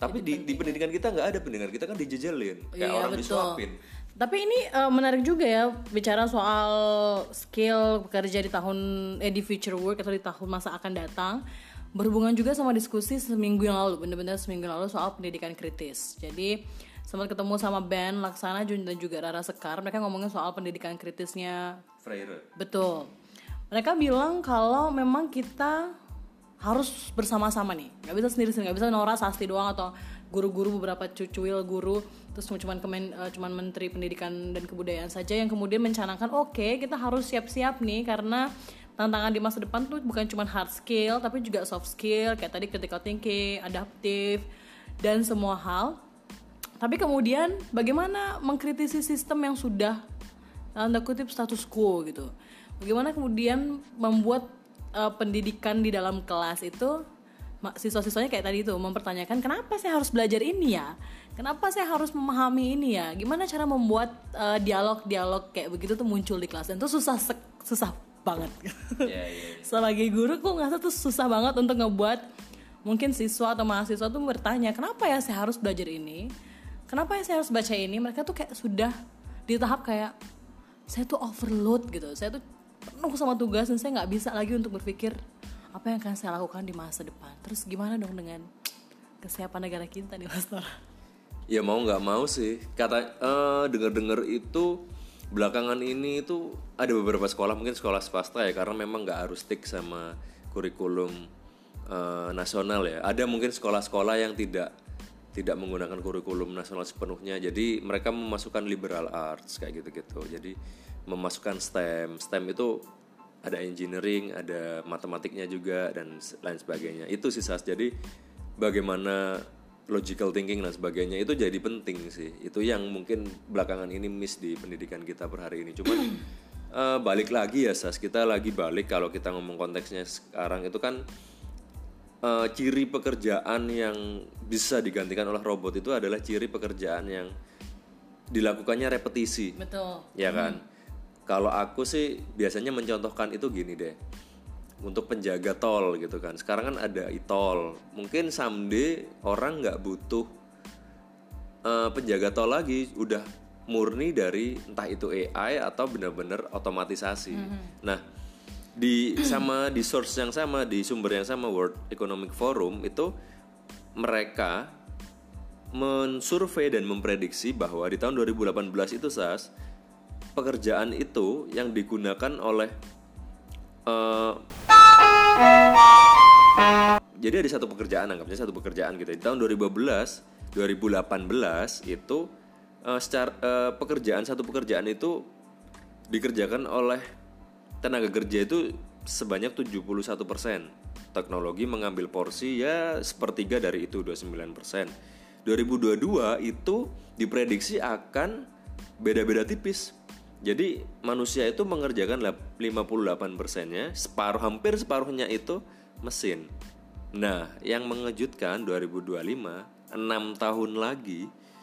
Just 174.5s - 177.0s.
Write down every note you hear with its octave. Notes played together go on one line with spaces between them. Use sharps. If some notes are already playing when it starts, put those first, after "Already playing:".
A5 E6
G#4
B3 E5
A#5 D6
C6
G#3